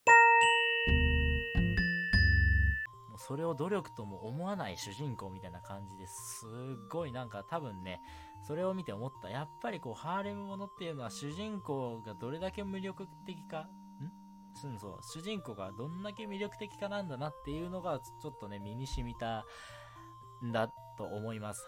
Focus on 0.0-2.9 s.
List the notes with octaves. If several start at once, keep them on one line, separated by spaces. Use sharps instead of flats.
A#4 A#6 E7
F7 F#7
E1 D2
G#1 F3
F3 A6
C#2 F#2 A6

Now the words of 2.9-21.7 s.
もうそれを努力とも思わない主人公みたいな感じですっごいなんか多分ね、それを見て思った。やっぱりこうハーレムものっていうのは主人公がどれだけ魅力的か、ん？そう、主人公がどんだけ魅力的かなんだなっていうのがちょっとね、身に染みただと思います。